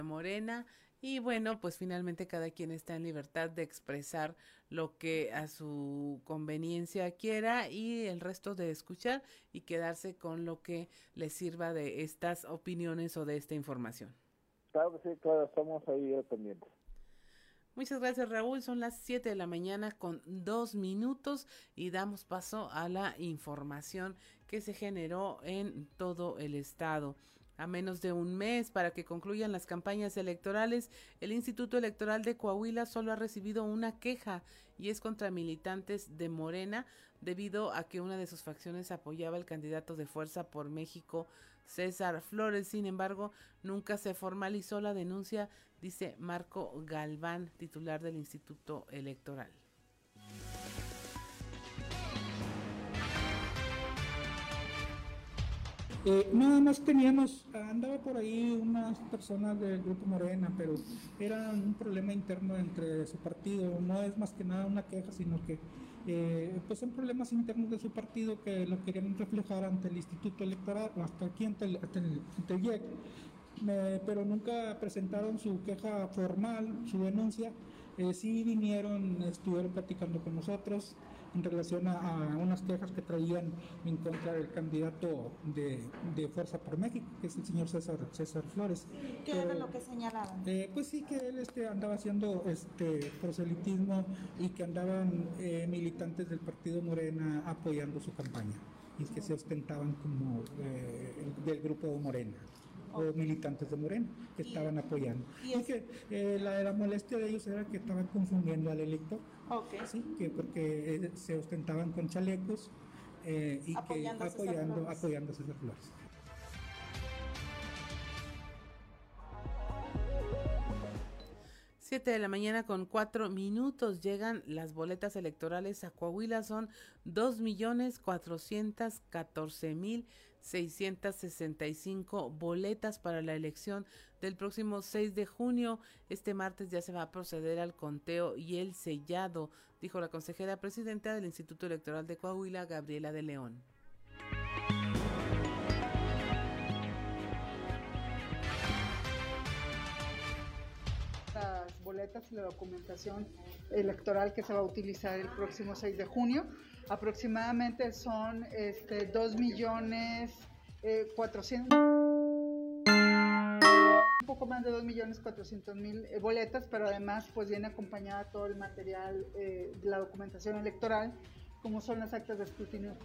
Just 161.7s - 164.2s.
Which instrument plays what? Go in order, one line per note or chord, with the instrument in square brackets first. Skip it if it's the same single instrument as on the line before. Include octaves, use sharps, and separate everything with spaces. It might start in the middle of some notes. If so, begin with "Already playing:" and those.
[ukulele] D4
[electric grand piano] G#3 F6 [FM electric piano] A5 C7
[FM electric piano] D#4 G4 E5 [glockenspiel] C#6 A#6